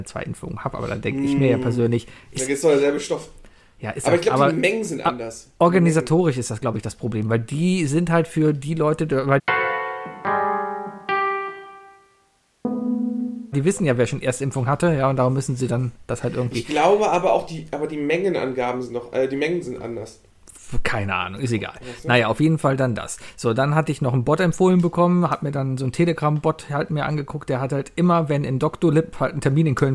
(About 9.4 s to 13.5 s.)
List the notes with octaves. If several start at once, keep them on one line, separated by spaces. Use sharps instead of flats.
F#4 A4 B4 C5 F5 F#5
G3 G#3
G4
A3 B3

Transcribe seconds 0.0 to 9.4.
Zweitimpfung habe. Aber dann denke ich mir ja persönlich, Da ist, ist doch derselbe Stoff. Ja, ist Aber ich glaube, die Mengen sind anders. organisatorisch ist das, glaube ich, das Problem, weil die sind halt für die Leute, weil